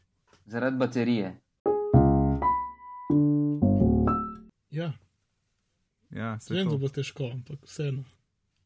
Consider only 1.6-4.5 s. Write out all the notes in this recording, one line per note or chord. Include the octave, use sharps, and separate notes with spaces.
G#4
C#2
B5
D3
G1
D1
E6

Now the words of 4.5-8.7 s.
Ja, ja se vem, da to. bo težko, ampak vseeno.